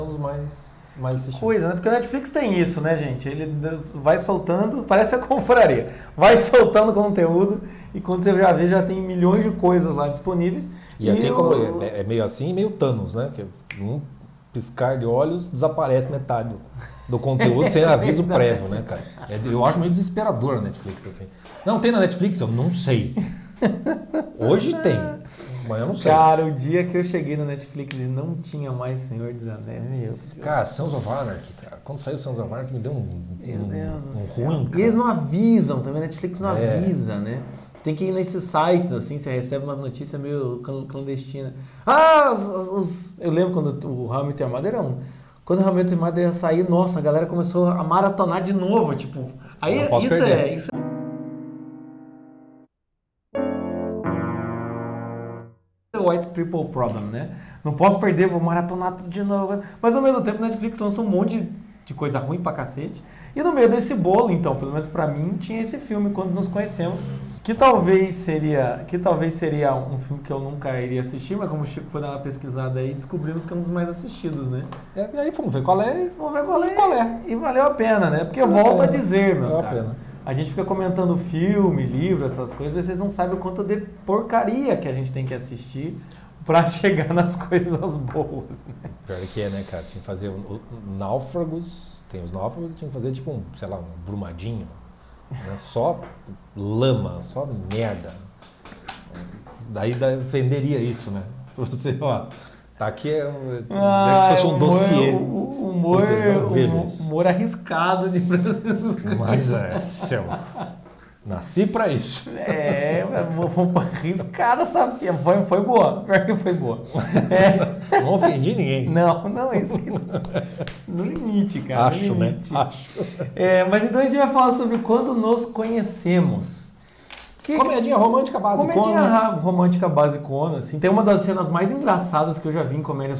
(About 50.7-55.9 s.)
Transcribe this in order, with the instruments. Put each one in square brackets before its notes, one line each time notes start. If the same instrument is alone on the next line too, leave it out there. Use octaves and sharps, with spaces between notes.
[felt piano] C3 D#3 B3 D4 D#4
[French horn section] F2 A3 [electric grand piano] C4 D4 C#5
[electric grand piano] F#2 E3 [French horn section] A#2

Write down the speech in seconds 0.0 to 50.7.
um dos mais mais assistidos. Coisa, né? Porque o Netflix tem isso, né, gente? Ele vai soltando, parece a confraria. Vai soltando conteúdo e quando você já vê, já tem milhões de coisas lá disponíveis. E, e assim eu... como é, é, meio assim, meio Thanos, né? Que um piscar de olhos desaparece metade do, do conteúdo sem aviso prévio, né, cara? É, eu acho meio desesperador a Netflix assim. Não tem na Netflix? Eu não sei. Hoje tem. Mas eu não sei. Cara, o dia que eu cheguei no Netflix e não tinha mais Senhor dos Anéis, meu Deus. Cara, Sons of Anarchy, cara. Quando saiu Sons of Anarchy, me deu um, meu um, Deus um ruim. Cara. E eles não avisam também, a Netflix não é. avisa, né? Você tem que ir nesses sites, assim, você recebe umas notícias meio clandestinas. Ah, os, os, eu lembro quando o Your Mother era um. Quando o Your Mother ia sair, nossa, a galera começou a maratonar de novo, tipo... Aí isso é, isso